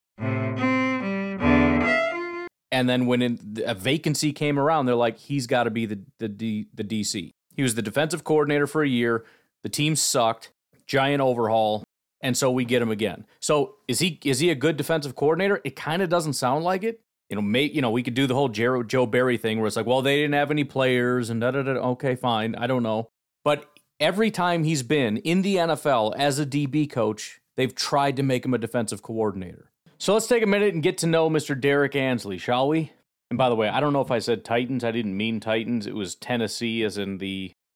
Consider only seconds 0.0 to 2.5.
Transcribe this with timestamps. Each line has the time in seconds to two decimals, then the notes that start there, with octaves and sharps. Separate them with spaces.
0.19 A2 C3
0.57 C4
1.03 G3
1.39 E2 D3
1.83 E5 F5
2.14 F4